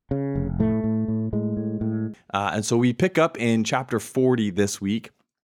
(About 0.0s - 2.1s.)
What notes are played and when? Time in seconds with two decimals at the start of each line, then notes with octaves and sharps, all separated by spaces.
0.11 C#3
0.35 F1
0.60 A2 A3
0.84 A2
1.08 A2
1.33 A2 G#3
1.57 A2
1.81 A2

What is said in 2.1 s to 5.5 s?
Uh, and so we pick up in chapter 40 this week,